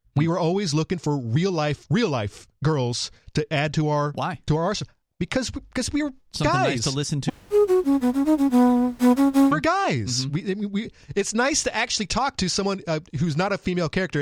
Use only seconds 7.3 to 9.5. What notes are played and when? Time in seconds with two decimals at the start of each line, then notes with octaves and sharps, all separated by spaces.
7.52 G#4
7.68 F#4
7.85 C#4
8.01 B3
8.14 C#4
8.26 D#4
8.38 C#4
8.51 B3
9.00 B3
9.17 C#4
9.34 C#4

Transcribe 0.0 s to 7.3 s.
We were always looking for real life, real life girls to add to our Why? to our arsenal because because we were Something guys nice to listen to.